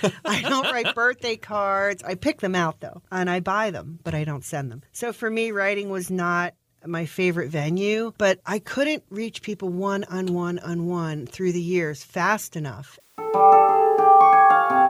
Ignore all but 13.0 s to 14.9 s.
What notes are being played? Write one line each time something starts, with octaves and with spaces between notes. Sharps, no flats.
A4
G3
A4
G#4
G4
C#6
G#5
F5
C3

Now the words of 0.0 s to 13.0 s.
I don't write birthday cards. I pick them out though, and I buy them, but I don't send them. So for me, writing was not my favorite venue, but I couldn't reach people one on one on one through the years fast enough.